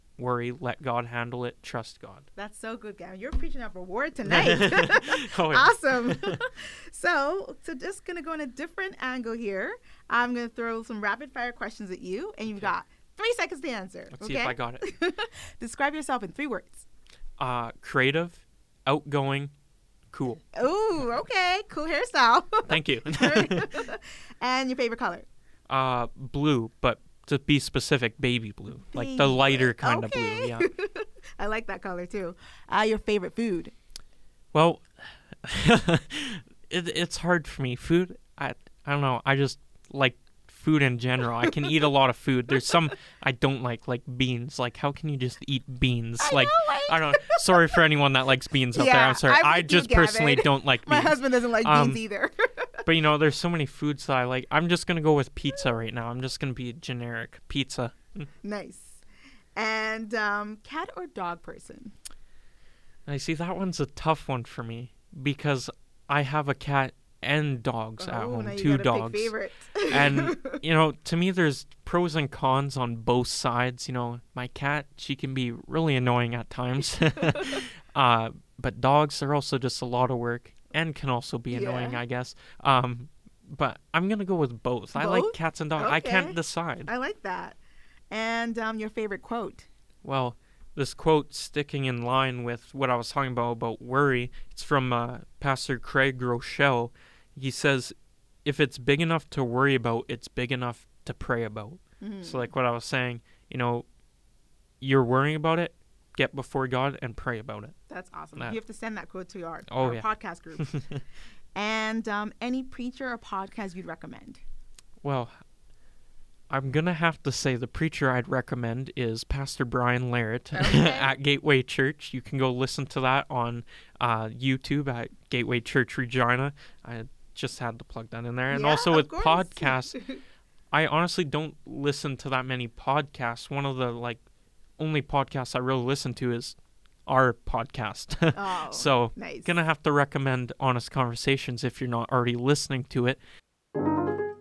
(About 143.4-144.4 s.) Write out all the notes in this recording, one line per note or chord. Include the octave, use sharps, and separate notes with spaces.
G2 D3 G#4
D#4
F4
G#4
G#4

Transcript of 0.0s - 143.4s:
worry, let God handle it, trust God. That's so good, Gavin. You're preaching up a word tonight. Oh, awesome. so, so just gonna go in a different angle here. I'm gonna throw some rapid fire questions at you, and you've Okay. got three seconds to answer. Let's okay? see if I got it. Describe yourself in three words. Uh, creative, outgoing, cool. Ooh, okay, cool hairstyle. Thank you. and your favorite color. uh, blue, but to be specific, baby blue, like the lighter kind Okay. of blue. Yeah. I like that color too. Uh, your favorite food. Well, it, it's hard for me. Food, I I don't know. I just like food in general. I can eat a lot of food. There's some I don't like, like beans. Like, how can you just eat beans? I like, know, right? I don't. Sorry for anyone that likes beans out there. I'm sorry. I'm I with you, just personally don't like My husband doesn't like Um, beans either. But you know, there's so many foods that I like. I'm just gonna go with pizza right now. I'm just gonna be generic pizza. nice. And um, cat or dog person? I see that one's a tough one for me because I have a cat and dogs at oh, home, now you two dogs. And you know, to me, there's pros and cons on both sides. You know, my cat, she can be really annoying at times, uh, but dogs are also just a lot of work. and can also be annoying, Yeah. I guess. Um, but I'm gonna go with both. I like cats and dogs. I can't decide. I like that. And um, your favorite quote? Well, this quote sticking in line with what I was talking about about worry. It's from uh, Pastor Craig Groeschel. He says, "If it's big enough to worry about, it's big enough to pray about." Mm-hmm. So, like what I was saying, you know, you're worrying about it, get before God and pray about it. That's awesome. That- You have to send that quote to our, Oh, our yeah. podcast group. and um, any preacher or podcast you'd recommend? Well, I'm gonna have to say the preacher I'd recommend is Pastor Brian Larrett Okay. at Gateway Church. You can go listen to that on uh, YouTube at Gateway Church Regina. I just had to plug that in there, and Yeah, also with course. podcasts. I honestly don't listen to that many podcasts. One of the like only podcasts I really listen to is our podcast. Oh, so nice. gonna have to recommend honest conversations if you're not already listening to it